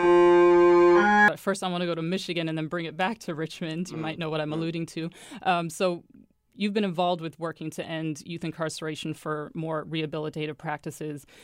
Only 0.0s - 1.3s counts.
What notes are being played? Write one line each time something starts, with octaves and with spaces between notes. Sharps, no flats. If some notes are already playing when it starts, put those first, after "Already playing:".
Already playing: F3
G#3